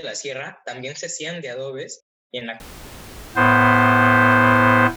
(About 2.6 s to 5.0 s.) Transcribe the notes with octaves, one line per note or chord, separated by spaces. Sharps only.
A2 B3 C5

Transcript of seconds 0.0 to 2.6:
la sierra también se hacían de adobes y en la